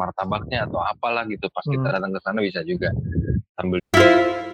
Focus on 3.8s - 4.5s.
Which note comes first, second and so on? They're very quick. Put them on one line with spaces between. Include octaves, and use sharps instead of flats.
E4 F4 C5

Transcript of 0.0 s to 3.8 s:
martabaknya atau apalah gitu pas kita Hmm. datang ke sana bisa juga sambil